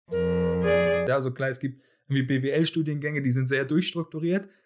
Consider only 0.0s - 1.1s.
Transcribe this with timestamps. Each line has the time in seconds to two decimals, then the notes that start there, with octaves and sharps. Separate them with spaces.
0.12 F2 A#4
0.62 G#4 D5